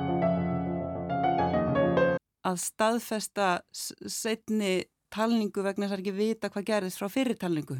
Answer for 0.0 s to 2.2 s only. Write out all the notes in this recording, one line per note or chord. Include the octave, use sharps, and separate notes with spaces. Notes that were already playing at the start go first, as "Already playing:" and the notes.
Already playing: F2 C#3 F#5
F3
F2 E5
F2
C#3
F3
F2
F2
C#3 F5
F3 F#5
F2 G#5
D#2 D#5
C#3
C#5
F3
C5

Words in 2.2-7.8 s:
að staðfesta setni talningu vegna þess að það er ekki vita hvað gerðist frá fyrir talningu.